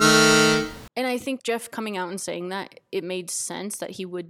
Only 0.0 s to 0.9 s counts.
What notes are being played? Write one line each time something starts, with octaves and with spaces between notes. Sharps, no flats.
D#3 A3 F6